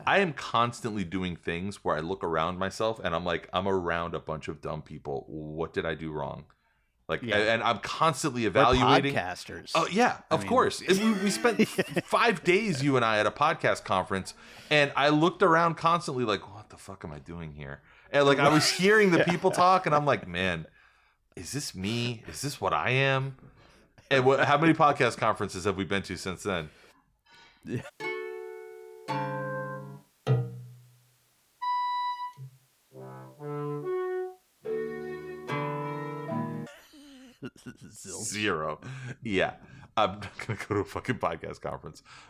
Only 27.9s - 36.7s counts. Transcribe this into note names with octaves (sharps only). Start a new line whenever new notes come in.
F#4 A4
G2 C#3 C5 A5
B1 D#3
B5
C2
D3
F#4
D#2 F#4 A4 B4
D3 E3 B3
E4 A#4
A#2 D#3 G#3 E5 G5 B5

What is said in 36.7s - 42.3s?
Zero. Yeah. I'm not going to go to a fucking podcast conference